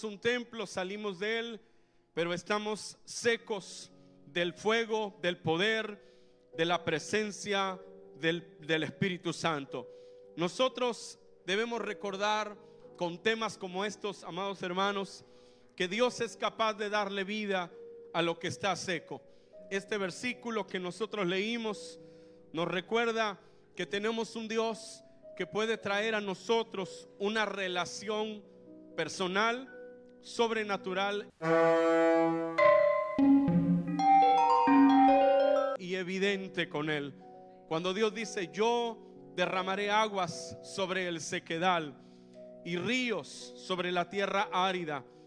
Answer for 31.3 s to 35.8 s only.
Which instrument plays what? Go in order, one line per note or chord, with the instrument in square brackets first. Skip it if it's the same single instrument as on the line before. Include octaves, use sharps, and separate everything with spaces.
[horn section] E3
[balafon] D5 D#5 C6
[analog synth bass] C#4
F3
[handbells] D4
G5
B4
A#5
C6
C#4
G5
C#5
C5
D5
E6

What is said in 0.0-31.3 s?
un templo, salimos de él, pero estamos secos del fuego, del poder, de la presencia del, del Espíritu Santo. Nosotros debemos recordar con temas como estos, amados hermanos, que Dios es capaz de darle vida a lo que está seco. Este versículo que nosotros leímos nos recuerda que tenemos un Dios que puede traer a nosotros una relación personal, sobrenatural